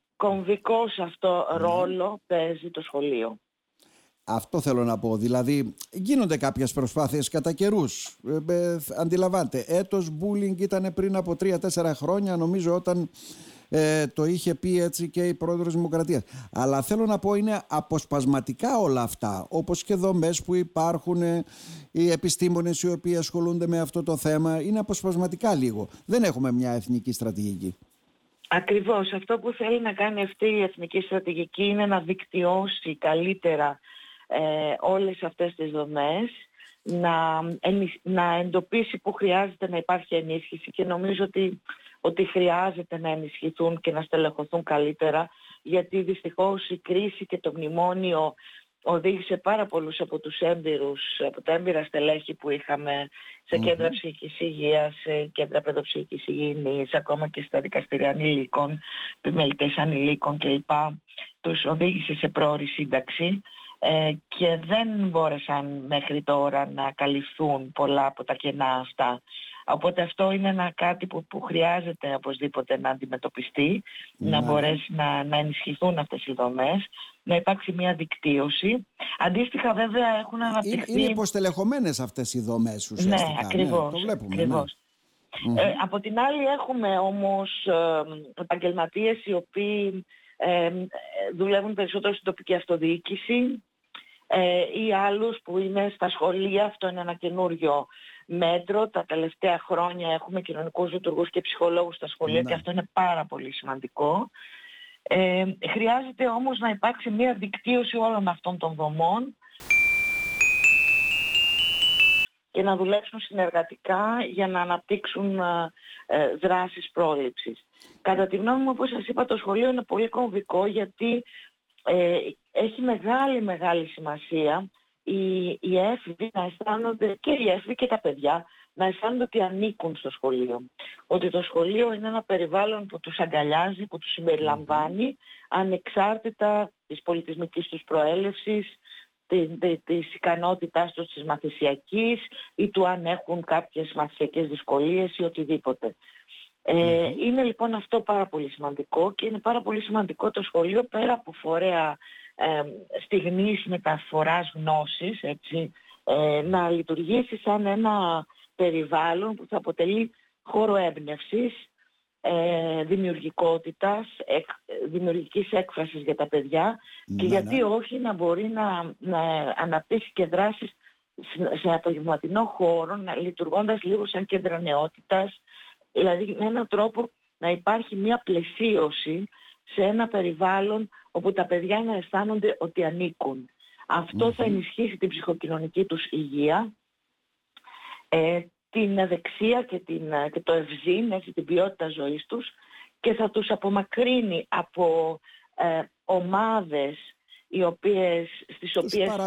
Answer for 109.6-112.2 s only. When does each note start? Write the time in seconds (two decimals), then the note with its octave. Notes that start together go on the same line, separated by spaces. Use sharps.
109.70 D7
110.41 D#7
110.64 E7
110.88 E7
111.11 F7
111.35 F7
111.59 F#7
111.82 F#7
112.00 E7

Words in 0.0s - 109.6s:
κομβικό σε αυτό ναι. ρόλο παίζει το σχολείο. Αυτό θέλω να πω. Δηλαδή, γίνονται κάποιες προσπάθειες κατά καιρούς. Ε, ε, αντιλαμβάνετε, έτος bullying ήταν πριν από 3-4 χρόνια, νομίζω, όταν ε, το είχε πει έτσι και η πρόεδρος Δημοκρατίας. Αλλά θέλω να πω είναι αποσπασματικά όλα αυτά, όπως και δομές που υπάρχουν, ε, οι επιστήμονες οι οποίοι ασχολούνται με αυτό το θέμα, είναι αποσπασματικά λίγο. Δεν έχουμε μια εθνική στρατηγική. Ακριβώς. Αυτό που θέλει να κάνει αυτή η εθνική στρατηγική είναι να δικτυώσει καλύτερα ε, όλες αυτές τις δομές, να, να εντοπίσει που χρειάζεται να υπάρχει ενίσχυση και νομίζω ότι ότι χρειάζεται να ενισχυθούν και να στελεχωθούν καλύτερα γιατί δυστυχώς η κρίση και το μνημόνιο οδήγησε πάρα πολλούς από τους έμπειρους, από τα έμπειρα στελέχη που είχαμε σε κέντρα ψυχικής υγείας, σε κέντρα παιδοψυχικής υγιεινής, ακόμα και στα δικαστήρια ανηλίκων, επιμελητές ανηλίκων κλπ. Τους οδήγησε σε πρόορη σύνταξη ε, και δεν μπόρεσαν μέχρι τώρα να καλυφθούν πολλά από τα κενά αυτά. Οπότε αυτό είναι ένα κάτι που, που χρειάζεται οπωσδήποτε να αντιμετωπιστεί, να ναι. μπορέσει να, να ενισχυθούν αυτές οι δομές, να υπάρξει μια δικτύωση. Αντίστοιχα βέβαια έχουν αναπτυχθεί... Είναι υποστελεχωμένες αυτές οι δομές ουσιαστικά. Ναι, ακριβώς. Ναι, το βλέπουμε. Ακριβώς. Ναι. Ε, από την άλλη έχουμε όμως ε, επαγγελματίες οι οποίοι ε, δουλεύουν περισσότερο στην τοπική αυτοδιοίκηση, ε, ή άλλους που είναι στα σχολεία. Αυτό είναι ένα καινούριο μέτρο. Τα τελευταία χρόνια έχουμε κοινωνικούς λειτουργούς και ψυχολόγους στα σχολεία ναι. και αυτό είναι πάρα πολύ σημαντικό. Ε, χρειάζεται όμως να υπάρξει μια δικτύωση όλων αυτών των δομών